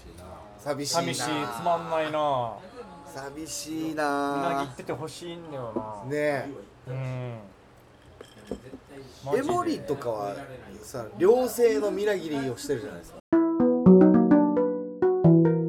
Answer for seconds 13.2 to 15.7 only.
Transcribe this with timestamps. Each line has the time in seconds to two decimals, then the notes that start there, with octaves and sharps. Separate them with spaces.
13.33 E4
13.60 B3
13.86 F#3
14.01 D#4
14.14 A#3
14.31 D4
14.57 B4
15.02 F#4
15.24 E3
15.45 A#4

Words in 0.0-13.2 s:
寂しいな。寂しい。つまんないな。寂しいみなぎなっててほしいんだよな。ねうんえエモリとかはさ良性のみなぎりをしてるじゃないですか。